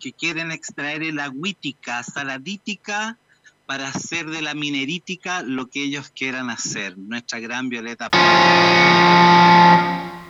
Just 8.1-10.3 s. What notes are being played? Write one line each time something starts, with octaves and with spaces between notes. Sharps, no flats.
F3 C#4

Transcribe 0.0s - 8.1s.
que quieren extraer el agüítica, saladítica, para hacer de la minerítica lo que ellos quieran hacer. Nuestra gran Violeta